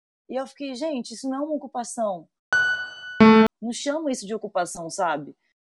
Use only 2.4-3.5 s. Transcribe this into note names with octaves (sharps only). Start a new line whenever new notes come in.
F#6
A3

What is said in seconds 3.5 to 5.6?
Não chama isso de ocupação, sabe?